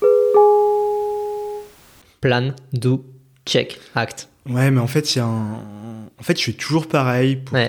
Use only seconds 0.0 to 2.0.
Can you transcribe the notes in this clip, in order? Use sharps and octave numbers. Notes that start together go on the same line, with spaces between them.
G#4 B4
G#4 G#5